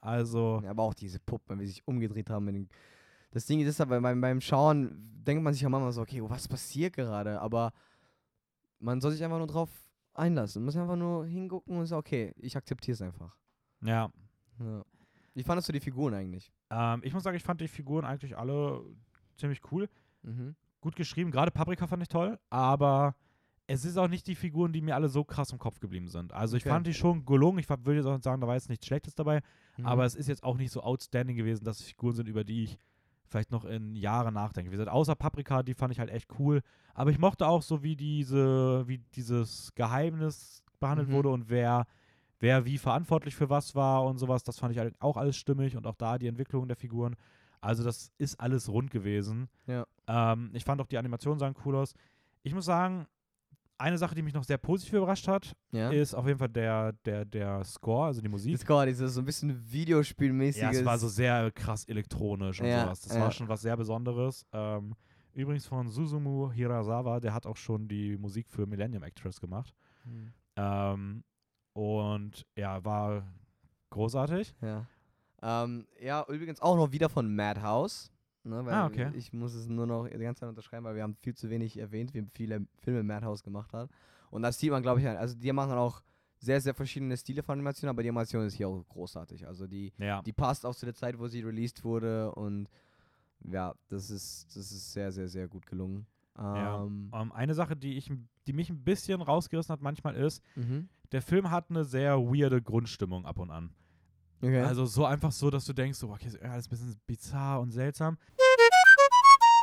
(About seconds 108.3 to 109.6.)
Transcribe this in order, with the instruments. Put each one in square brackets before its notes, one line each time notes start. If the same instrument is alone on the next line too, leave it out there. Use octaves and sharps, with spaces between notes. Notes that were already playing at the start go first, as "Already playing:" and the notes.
[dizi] C5
A#4
F#5
G6
C#5
B5
C#6
A#5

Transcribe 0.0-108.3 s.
Also, Ja, aber auch diese Puppen, wenn wir sich umgedreht haben. Mit den das Ding ist, aber beim, beim Schauen denkt man sich ja manchmal so, okay, was passiert gerade? Aber man soll sich einfach nur drauf einlassen. Man muss einfach nur hingucken und sagen, okay, ich akzeptiere es einfach. ja. Ja. Wie fandest du die Figuren eigentlich? Ähm, ich muss sagen, ich fand die Figuren eigentlich alle ziemlich cool. Mhm. Gut geschrieben. Gerade Paprika fand ich toll, aber es ist auch nicht die Figuren, die mir alle so krass im Kopf geblieben sind. Also ich Okay. fand die schon gelungen. Ich würde jetzt auch sagen, da war jetzt nichts Schlechtes dabei, Mhm. aber es ist jetzt auch nicht so outstanding gewesen, dass es Figuren sind, über die ich vielleicht noch in Jahren nachdenke. Wie gesagt, außer Paprika, die fand ich halt echt cool. Aber ich mochte auch so, wie diese, wie dieses Geheimnis behandelt Mhm. wurde und wer, wer wie verantwortlich für was war und sowas. Das fand ich halt auch alles stimmig und auch da die Entwicklung der Figuren. Also das ist alles rund gewesen. Ja. Ähm, ich fand auch die Animationen sahen cool aus. Ich muss sagen, eine Sache, die mich noch sehr positiv überrascht hat, ja. ist auf jeden Fall der, der, der Score, also die Musik. Das Score, dieses so ein bisschen Videospielmäßiges. Ja, es war so sehr krass elektronisch und Ja, sowas. Das ja. war schon was sehr Besonderes. Ähm, übrigens von Susumu Hirasawa, der hat auch schon die Musik für Millennium Actress gemacht. Mhm. Ähm, und ja, war großartig. Ja. Ähm, ja, übrigens auch noch wieder von Madhouse. Ne, weil Ah, okay. Ich muss es nur noch die ganze Zeit unterschreiben, weil wir haben viel zu wenig erwähnt, wie viele Filme Madhouse gemacht hat. Und das sieht man, glaube ich, also die machen auch sehr, sehr verschiedene Stile von Animation, aber die Animation ist hier auch großartig. Also die, Ja. die passt auch zu der Zeit, wo sie released wurde und ja, das ist, das ist sehr, sehr, sehr gut gelungen. Ja. Ähm, Ähm, eine Sache, die, ich, die mich ein bisschen rausgerissen hat manchmal ist, mhm. der Film hat eine sehr weirde Grundstimmung ab und an. Okay. Also so einfach so, dass du denkst, so, okay, ist alles ein bisschen bizarr und seltsam.